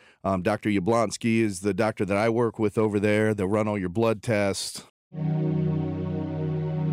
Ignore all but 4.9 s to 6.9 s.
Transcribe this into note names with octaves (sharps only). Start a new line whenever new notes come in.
F#2 D#3 F#3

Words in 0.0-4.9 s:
Um, Dr. Yablonsky is the doctor that I work with over there. They'll run all your blood tests.